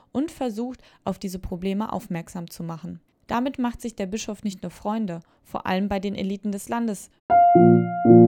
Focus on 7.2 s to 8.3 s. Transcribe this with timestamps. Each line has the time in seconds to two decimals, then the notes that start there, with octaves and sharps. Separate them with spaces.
7.30 F5
7.55 A#2 F3
8.05 A#2 F3